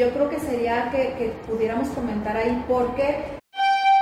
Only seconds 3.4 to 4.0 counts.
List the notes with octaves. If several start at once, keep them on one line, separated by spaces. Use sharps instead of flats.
G5